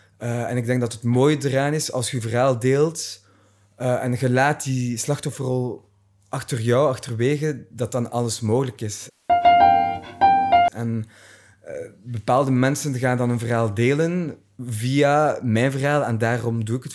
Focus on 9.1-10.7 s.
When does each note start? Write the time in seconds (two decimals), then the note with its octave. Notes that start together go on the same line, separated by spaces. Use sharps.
9.30 F5
9.45 F5
9.60 G5
10.21 G5
10.52 F5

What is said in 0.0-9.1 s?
Uh, en ik denk dat het mooie eraan is als je verhaal deelt uh, en je laat die slachtofferrol achter jou, achterwege, dat dan alles mogelijk is.